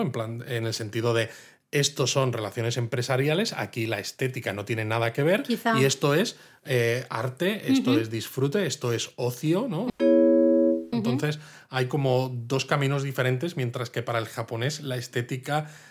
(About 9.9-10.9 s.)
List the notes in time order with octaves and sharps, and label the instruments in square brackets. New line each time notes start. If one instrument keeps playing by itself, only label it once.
[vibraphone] B3 E4 G#4 C#5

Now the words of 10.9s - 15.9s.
Entonces hay como dos caminos diferentes, mientras que para el japonés la estética